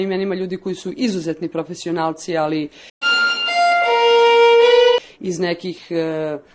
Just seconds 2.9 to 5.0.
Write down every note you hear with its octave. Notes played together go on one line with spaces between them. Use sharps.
F6
F5
A#4
B4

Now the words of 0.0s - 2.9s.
imenima ljudi koji su izuzetni profesionalci, ali